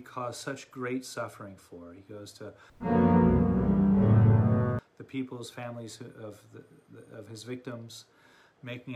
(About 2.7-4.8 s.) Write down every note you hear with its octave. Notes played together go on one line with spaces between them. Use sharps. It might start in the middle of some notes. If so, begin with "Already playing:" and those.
F#2 D3 F3 F#3 A#3 B3
C2 F#2 B2
G2 D3 E3 G3
F#1 A2 D3 F#3 A3
B2